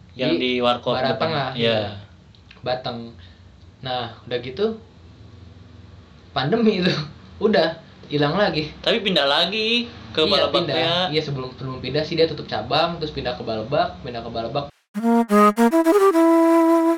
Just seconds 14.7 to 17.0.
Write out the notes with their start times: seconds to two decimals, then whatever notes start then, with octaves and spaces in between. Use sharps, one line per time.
14.95 G#3
15.01 A#3
15.29 G#3
15.57 A#3
15.72 E4
15.85 E4
15.93 G#4
16.00 G4
16.13 E4